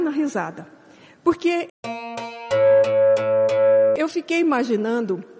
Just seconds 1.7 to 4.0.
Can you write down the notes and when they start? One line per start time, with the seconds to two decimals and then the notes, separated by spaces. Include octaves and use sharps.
1.84 A#3
2.17 A#3
2.51 A2
2.84 A2
3.17 A2
3.49 A2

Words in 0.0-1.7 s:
na risada. Porque